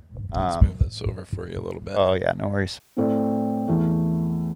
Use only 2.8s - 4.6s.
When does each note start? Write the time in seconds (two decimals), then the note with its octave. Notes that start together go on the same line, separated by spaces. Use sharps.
2.97 A2 A3 C4 A4 D5
3.68 E2 E3 A3